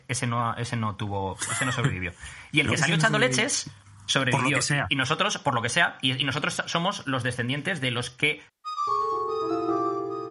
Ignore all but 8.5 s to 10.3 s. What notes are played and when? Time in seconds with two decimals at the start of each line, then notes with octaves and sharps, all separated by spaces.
8.65 D#6
8.76 D6
8.87 G#4 C#6
9.00 A4
9.12 F#4 G#4
9.28 G4 A4 D#6
9.41 E4
9.49 F4 E6
9.59 F#4 D#6
9.68 F4 G4 D6
10.09 D#6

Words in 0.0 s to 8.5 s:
Ese no, ese no tuvo, ese no sobrevivió. Y el que salió echando leches sobrevivió. Por lo que sea. Y nosotros, por lo que sea, y, y nosotros somos los descendientes de los que